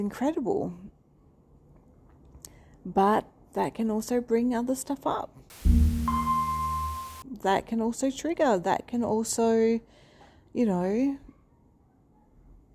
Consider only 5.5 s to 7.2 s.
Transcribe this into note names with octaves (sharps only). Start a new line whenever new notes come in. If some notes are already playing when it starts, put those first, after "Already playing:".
D#2
C6